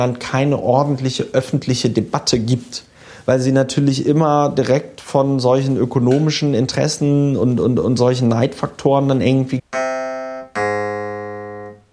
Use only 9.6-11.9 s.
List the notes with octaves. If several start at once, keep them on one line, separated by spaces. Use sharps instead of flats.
C3
G#2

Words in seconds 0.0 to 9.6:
Land keine ordentliche öffentliche Debatte gibt, weil sie natürlich immer direkt von solchen ökonomischen Interessen und, und, und solchen Neidfaktoren dann irgendwie